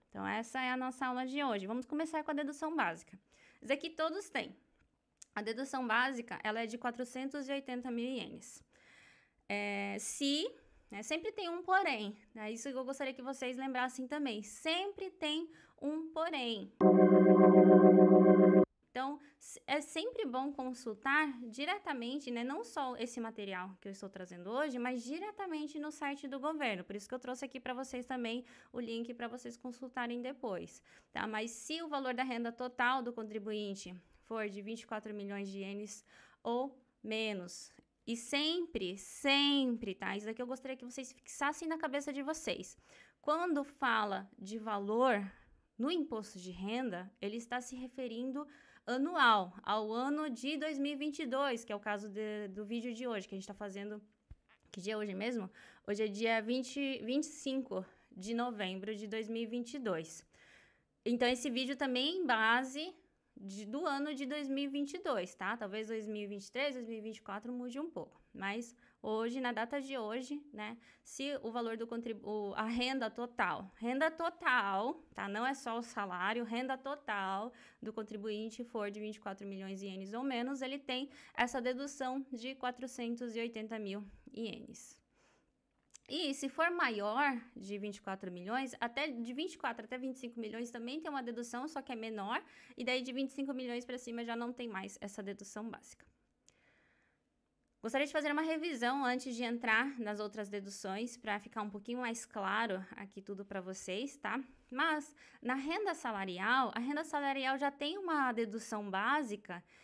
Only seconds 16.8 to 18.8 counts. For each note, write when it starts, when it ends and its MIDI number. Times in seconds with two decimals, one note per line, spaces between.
16.81 18.63 54
16.81 18.63 55
16.81 18.63 63
16.81 18.63 66
16.81 18.63 72